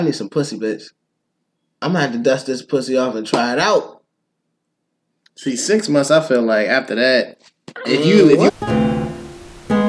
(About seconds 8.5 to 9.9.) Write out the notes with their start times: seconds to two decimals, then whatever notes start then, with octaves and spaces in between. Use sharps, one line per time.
8.62 G#4
8.67 D2 C3 E3 F4
9.70 G#3 B3 G#4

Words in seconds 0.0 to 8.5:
I need some pussy, bitch. I'm gonna have to dust this pussy off and try it out. See, six months. I feel like after that, if you if what?